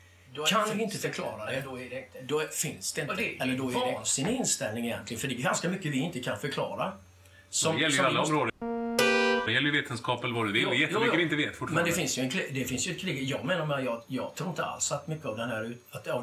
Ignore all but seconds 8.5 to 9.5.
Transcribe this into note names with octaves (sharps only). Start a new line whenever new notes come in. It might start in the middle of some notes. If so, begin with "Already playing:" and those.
A#3
G4 B4